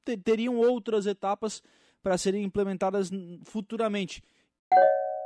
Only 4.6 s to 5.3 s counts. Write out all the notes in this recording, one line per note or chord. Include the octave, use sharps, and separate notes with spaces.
F#5
C#5
D#5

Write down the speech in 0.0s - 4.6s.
Teriam outras etapas para serem implementadas futuramente.